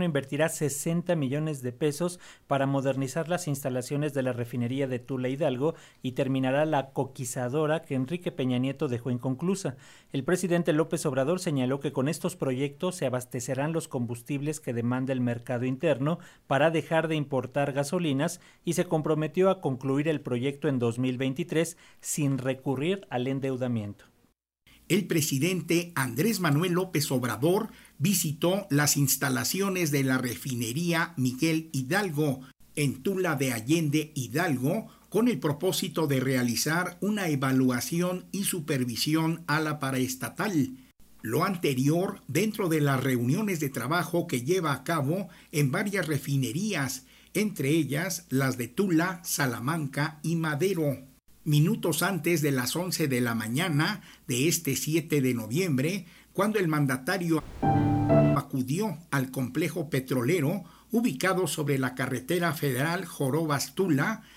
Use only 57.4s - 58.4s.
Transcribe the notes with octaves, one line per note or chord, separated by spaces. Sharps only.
A1 G2 D3 G5
D2 D3 E5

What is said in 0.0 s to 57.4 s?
invertirá 60 millones de pesos para modernizar las instalaciones de la refinería de Tula Hidalgo y terminará la coquizadora que Enrique Peña Nieto dejó inconclusa. El presidente López Obrador señaló que con estos proyectos se abastecerán los combustibles que demanda el mercado interno para dejar de importar gasolinas y se comprometió a concluir el proyecto en 2023 sin recurrir al endeudamiento el presidente Andrés Manuel López Obrador visitó las instalaciones de la refinería Miguel Hidalgo en Tula de Allende Hidalgo con el propósito de realizar una evaluación y supervisión a la paraestatal. Lo anterior dentro de las reuniones de trabajo que lleva a cabo en varias refinerías, entre ellas las de Tula, Salamanca y Madero minutos antes de las 11 de la mañana de este 7 de noviembre, cuando el mandatario